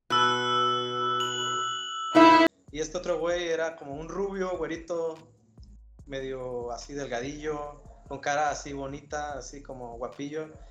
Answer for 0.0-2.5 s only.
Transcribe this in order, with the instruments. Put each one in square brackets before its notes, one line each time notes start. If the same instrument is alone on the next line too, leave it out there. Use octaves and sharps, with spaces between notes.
[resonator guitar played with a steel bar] B2 [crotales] E6 F#6
[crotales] F#7
[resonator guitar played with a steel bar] A#2 D#4 E5 [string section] E4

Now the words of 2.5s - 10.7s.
Y este otro güey era como un rubio, güerito, medio así delgadillo, con cara así bonita, así como guapillo,